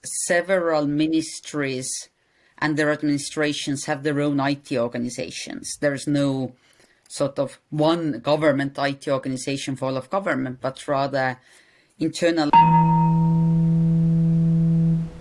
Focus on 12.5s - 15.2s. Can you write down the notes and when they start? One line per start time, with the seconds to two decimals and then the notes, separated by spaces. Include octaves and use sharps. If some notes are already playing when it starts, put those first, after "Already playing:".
12.53 E3 A#5